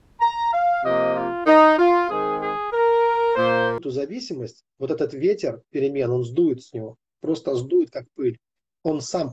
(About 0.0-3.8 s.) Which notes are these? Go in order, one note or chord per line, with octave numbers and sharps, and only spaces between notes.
A#5
F5
C3 F3 A#3 D#5
F4
D#4
F4
D#3 G#3 C4 G#4
G#4
A#4
A#2 A#3 C5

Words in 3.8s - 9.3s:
эту зависимость, вот этот ветер перемен, он сдует с него, просто сдует как пыль. Он сам